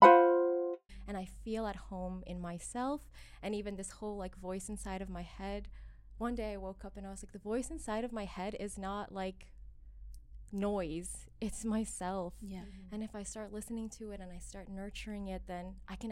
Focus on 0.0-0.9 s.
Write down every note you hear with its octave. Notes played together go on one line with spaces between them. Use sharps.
F4 C5 F#5 B5